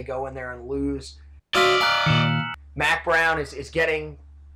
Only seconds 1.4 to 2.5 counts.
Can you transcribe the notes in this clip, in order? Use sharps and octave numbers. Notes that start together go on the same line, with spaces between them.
F#3 D4 F4 D5 D#5 E6 F6 B6
F5 G#5 A#5 F#6
A#2 D#3 C#7 E7 F#7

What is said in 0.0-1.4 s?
go in there and lose.